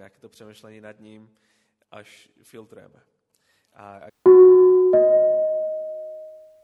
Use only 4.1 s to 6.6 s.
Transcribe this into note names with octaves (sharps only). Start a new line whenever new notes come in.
F#4
D#5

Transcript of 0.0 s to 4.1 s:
nějaké to přemýšlení nad ním až filtrujeme. A,